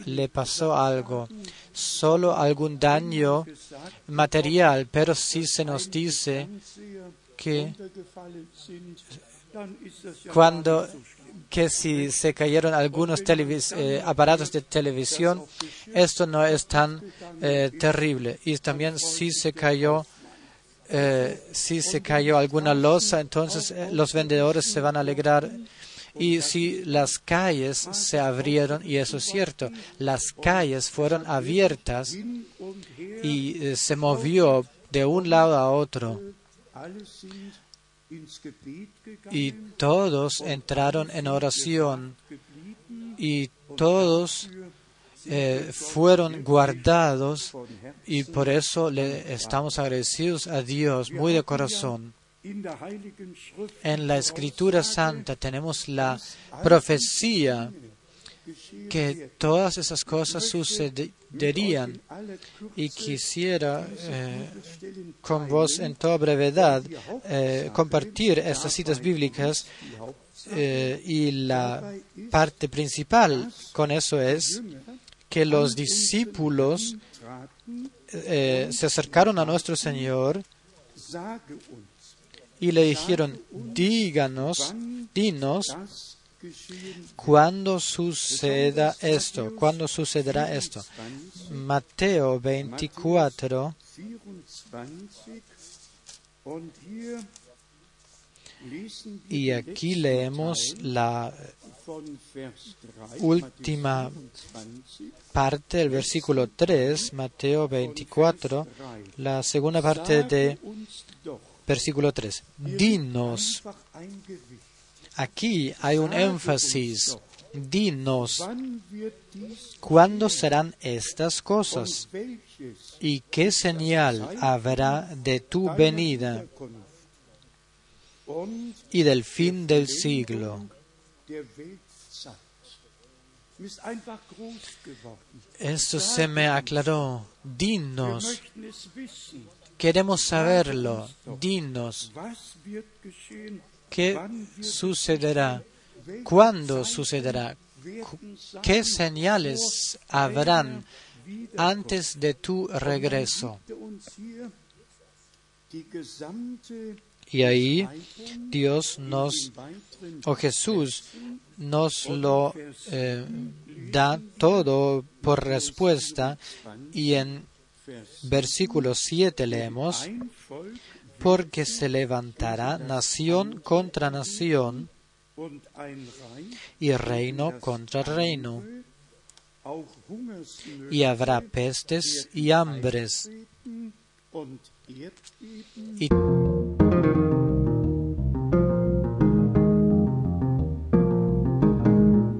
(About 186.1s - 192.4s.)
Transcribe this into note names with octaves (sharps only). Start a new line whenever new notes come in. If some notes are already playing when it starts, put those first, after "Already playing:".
F2 F3 A#3
C3
D#2
F2 D#3 G#3
F3
C3
D#3
F2 D#3
C3
C2
A#2
D#2
C2
C3
C2 F3
A#2
C2
A#2
C2 D#3 G#3
A#2
D#2 D#3 G#3
F2
C3
F2
C3
D#2
C2 F3 A#3
A#2
C2
C3
C2 D#3 G#3
A#2
D#3 G#3
C2
A#2